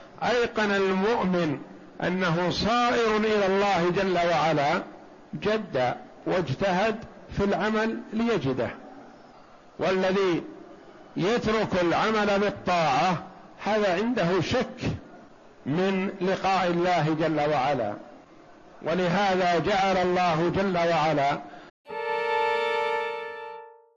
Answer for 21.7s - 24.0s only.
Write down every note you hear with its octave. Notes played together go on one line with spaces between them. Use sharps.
A4 A#4 D5 A5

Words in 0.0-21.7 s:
أيقن المؤمن أنه صائر إلى الله جل وعلا جد واجتهد في العمل ليجده. والذي يترك العمل بالطاعة هذا عنده شك من لقاء الله جل وعلا. ولهذا جعل الله جل وعلا